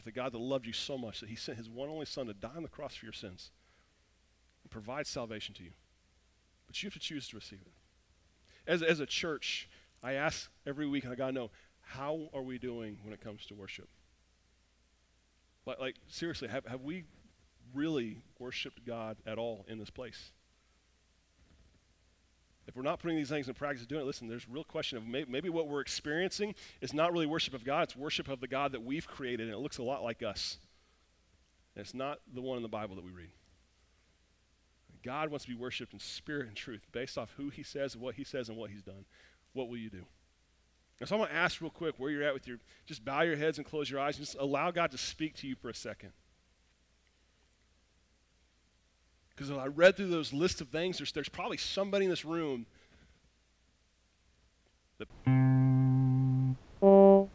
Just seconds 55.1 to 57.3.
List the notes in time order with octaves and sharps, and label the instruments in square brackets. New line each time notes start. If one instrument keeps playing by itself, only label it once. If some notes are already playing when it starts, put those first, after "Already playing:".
[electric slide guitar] C3
[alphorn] G3